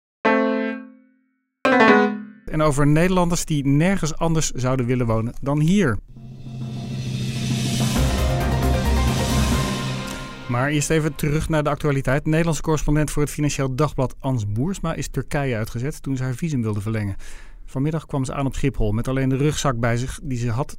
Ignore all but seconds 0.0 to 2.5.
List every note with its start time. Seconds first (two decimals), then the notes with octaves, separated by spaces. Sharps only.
0.25 A3 C4
1.65 C4
1.72 B3
1.80 A3
1.88 G#3 B3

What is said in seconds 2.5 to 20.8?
En over Nederlanders die nergens anders zouden willen wonen dan hier. Maar eerst even terug naar de actualiteit. Nederlandse correspondent voor het Financieel Dagblad Ans Boersma is Turkije uitgezet toen ze haar visum wilde verlengen. Vanmiddag kwam ze aan op Schiphol met alleen de rugzak bij zich die ze had